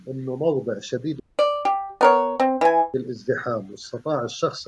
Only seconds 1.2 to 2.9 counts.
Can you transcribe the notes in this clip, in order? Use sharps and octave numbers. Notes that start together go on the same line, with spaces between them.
D5
G4
B3 A#4 C#5
C4
E3 G#5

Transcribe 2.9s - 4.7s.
الازدحام واستطاع الشخص